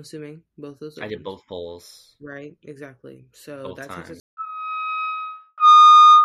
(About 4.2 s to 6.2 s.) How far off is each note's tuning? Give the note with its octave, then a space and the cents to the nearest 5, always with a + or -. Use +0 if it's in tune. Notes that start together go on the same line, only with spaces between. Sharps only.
D#6 +30
D#6 -25